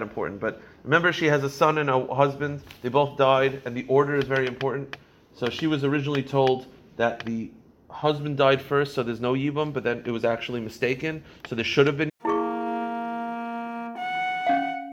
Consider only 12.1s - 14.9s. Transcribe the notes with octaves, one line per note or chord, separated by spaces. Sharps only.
A#3 E4 G#4 C#6
F#5
C#4 F5